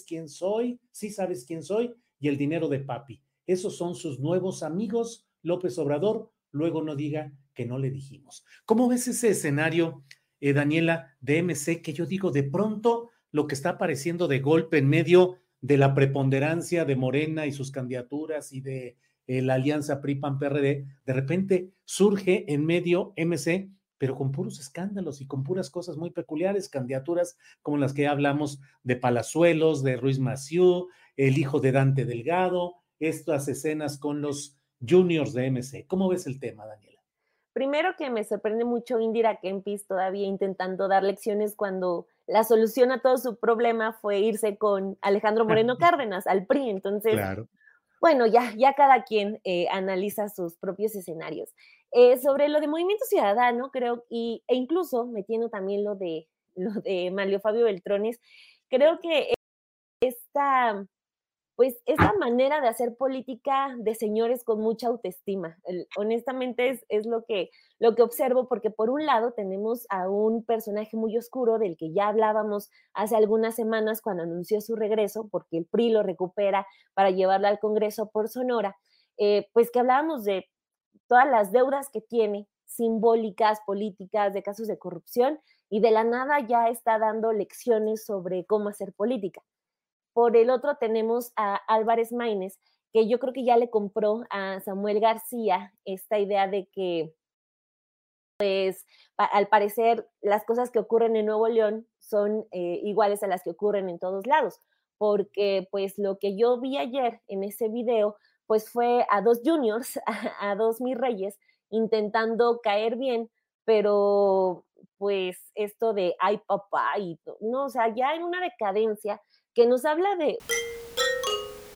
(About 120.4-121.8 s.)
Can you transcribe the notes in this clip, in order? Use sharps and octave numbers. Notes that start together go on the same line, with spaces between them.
A#4 B6 C7
B4 C5 E6 A#6
G#4 C#6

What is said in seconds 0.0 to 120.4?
quién soy? Sí sabes quién soy y el dinero de papi. Esos son sus nuevos amigos, López Obrador, luego no diga que no le dijimos. ¿Cómo ves ese escenario, eh, Daniela, de MC, que yo digo, de pronto lo que está apareciendo de golpe en medio de la preponderancia de Morena y sus candidaturas y de eh, la alianza PRI-PAN-PRD, de repente surge en medio MC, pero con puros escándalos y con puras cosas muy peculiares, candidaturas como las que hablamos de Palazuelos, de Ruiz Maciú, el hijo de Dante Delgado, estas escenas con los juniors de MC. ¿Cómo ves el tema, Daniela? Primero que me sorprende mucho Indira Kempis todavía intentando dar lecciones cuando la solución a todo su problema fue irse con Alejandro Moreno Cárdenas al PRI. Entonces, bueno, ya, ya cada quien eh, analiza sus propios escenarios. Eh, sobre lo de Movimiento Ciudadano, creo, y, e incluso metiendo también lo de, lo de Mario Fabio Beltrones, creo que esta pues esa manera de hacer política de señores con mucha autoestima. honestamente es, es, lo, que, lo que observo porque por un lado tenemos a un personaje muy oscuro del que ya hablábamos hace algunas semanas cuando anunció su regreso, porque el PRI lo recupera para llevarla al Congreso por Sonora, eh, pues que hablábamos de todas las deudas que tiene simbólicas, políticas, de casos de corrupción, y de la nada ya está dando lecciones sobre cómo hacer política. Por el otro tenemos a Álvarez Maínez, que yo creo que ya le compró a Samuel García esta idea de que, pues, al parecer, las cosas que ocurren en Nuevo León son eh, iguales a las que ocurren en todos lados, porque pues lo que yo vi ayer en ese video, pues fue a dos juniors, a, a dos mis reyes, intentando caer bien, pero pues esto de ay papá y no, o sea, ya en una decadencia que nos habla de